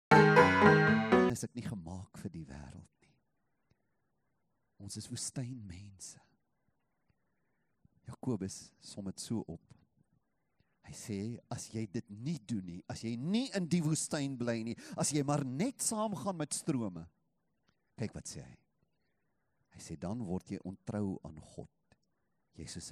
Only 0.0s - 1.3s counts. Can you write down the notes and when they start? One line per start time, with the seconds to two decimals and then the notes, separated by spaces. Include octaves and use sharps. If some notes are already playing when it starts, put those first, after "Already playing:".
0.11 D#3 G#3 A4
0.36 F#2 B4
0.61 D#3 G#3
0.87 A2
1.12 F#3 B3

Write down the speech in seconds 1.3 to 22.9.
is ek nie gemaak vir die wêreld nie. Ons is woestynmense. Jakobus som dit so op. Hy sê as jy dit nie doen nie, as jy nie in die woestyn bly nie, as jy maar net saamgaan met strome. Kyk wat sê hy. Hy sê dan word jy ontrou aan God. Jy's soos